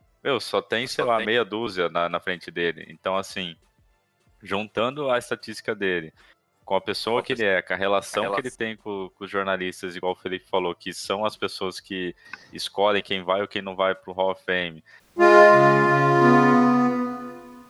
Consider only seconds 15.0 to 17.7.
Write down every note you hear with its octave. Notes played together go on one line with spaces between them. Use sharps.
G#3 F4
C#3
C#3
B3